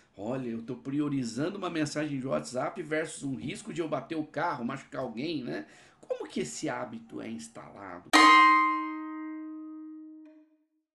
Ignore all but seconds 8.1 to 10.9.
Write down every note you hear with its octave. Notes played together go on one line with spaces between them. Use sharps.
D#4 C6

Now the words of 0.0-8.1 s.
Olha, eu estou priorizando uma mensagem de WhatsApp versus um risco de eu bater o carro, machucar alguém, né? Como que esse hábito é instalado?